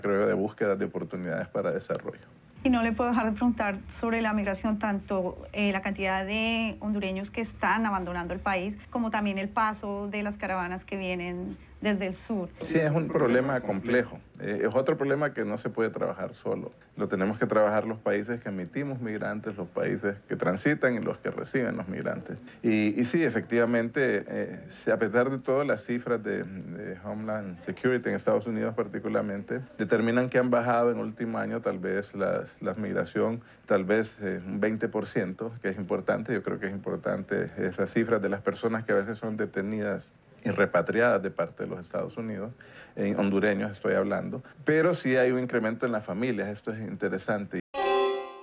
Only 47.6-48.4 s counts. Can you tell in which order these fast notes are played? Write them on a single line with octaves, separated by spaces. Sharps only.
C#4 G4 F4 C4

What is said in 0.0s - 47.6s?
creo, de búsqueda de oportunidades para desarrollo. Y no le puedo dejar de preguntar sobre la migración, tanto eh, la cantidad de hondureños que están abandonando el país, como también el paso de las caravanas que vienen desde el sur. Sí, es un problema complejo. Eh, es otro problema que no se puede trabajar solo. Lo tenemos que trabajar los países que emitimos migrantes, los países que transitan y los que reciben los migrantes. Y, y sí, efectivamente, eh, a pesar de todas las cifras de, de, Homeland Security en Estados Unidos particularmente, determinan que han bajado en último año tal vez las, la migración, tal vez eh, un 20%, que es importante. Yo creo que es importante esas cifras de las personas que a veces son detenidas y repatriadas de parte de los Estados Unidos, en hondureños estoy hablando, pero sí hay un incremento en las familias, esto es interesante.